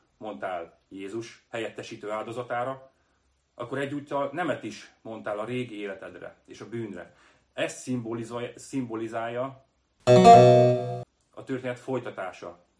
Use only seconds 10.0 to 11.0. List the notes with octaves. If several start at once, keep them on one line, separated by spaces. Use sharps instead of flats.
B2
F#3
A#3
B2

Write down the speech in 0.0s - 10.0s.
mondtál Jézus helyettesítő áldozatára, akkor egyúttal nemet is mondtál a régi életedre és a bűnre. Ezt szimbolizálja